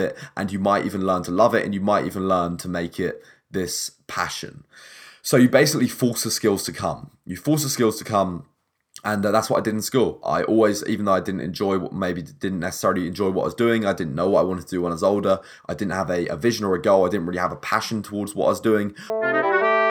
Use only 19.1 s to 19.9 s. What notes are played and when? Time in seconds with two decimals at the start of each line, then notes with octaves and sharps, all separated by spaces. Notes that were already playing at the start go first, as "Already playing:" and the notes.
Already playing: A3
19.23 C3 F4
19.32 D#4
19.42 G3 E4
19.51 F#4
19.61 A3 G4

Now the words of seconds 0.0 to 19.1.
it, and you might even learn to love it, and you might even learn to make it this passion. So you basically force the skills to come. You force the skills to come and uh, that's what I did in school. I always, even though I didn't enjoy what maybe didn't necessarily enjoy what I was doing, I didn't know what I wanted to do when I was older. I didn't have a, a vision or a goal. I didn't really have a passion towards what I was doing.